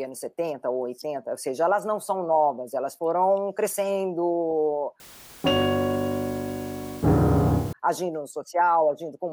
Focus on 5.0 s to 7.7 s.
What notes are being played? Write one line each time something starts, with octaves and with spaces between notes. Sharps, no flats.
G1 F#4 C#5 F7
D#1 A#1 E2 G#2 C#3